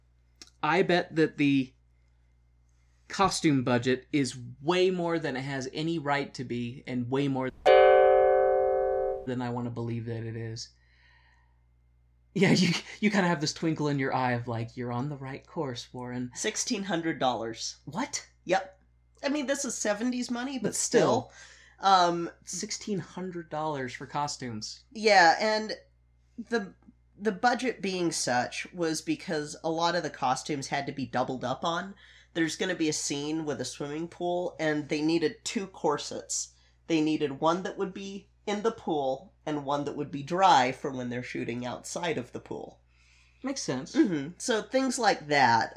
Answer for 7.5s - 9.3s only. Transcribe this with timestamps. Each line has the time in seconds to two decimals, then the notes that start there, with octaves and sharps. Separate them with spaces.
7.66 G4 A4 C5 D5 F#5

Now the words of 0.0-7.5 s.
I bet that the costume budget is way more than it has any right to be, and way more